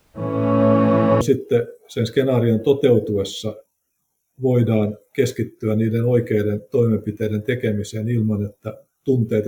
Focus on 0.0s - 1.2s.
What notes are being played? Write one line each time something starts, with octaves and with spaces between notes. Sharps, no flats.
A2 E3 A3 C#4